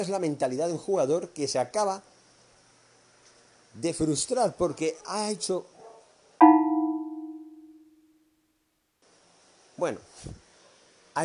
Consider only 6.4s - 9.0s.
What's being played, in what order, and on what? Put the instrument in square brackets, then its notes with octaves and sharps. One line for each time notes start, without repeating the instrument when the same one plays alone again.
[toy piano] D#4 E4 F5 F#5 A5 B5